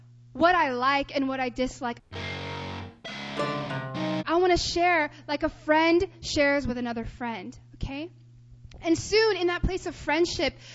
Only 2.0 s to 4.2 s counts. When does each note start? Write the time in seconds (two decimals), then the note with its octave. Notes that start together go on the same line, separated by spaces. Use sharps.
2.12 F#2 A#3
3.06 C#2 E5
3.37 D3 D5
3.70 C3
3.95 F#3 D#4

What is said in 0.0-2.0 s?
what I like and what I dislike.